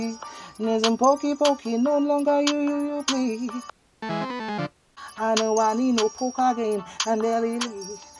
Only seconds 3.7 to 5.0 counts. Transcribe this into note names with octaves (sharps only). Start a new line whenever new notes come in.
A3
E3 G#3
C4
B3
A3
G#3
D3 F3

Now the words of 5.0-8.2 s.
I know I need no poker game and daily league.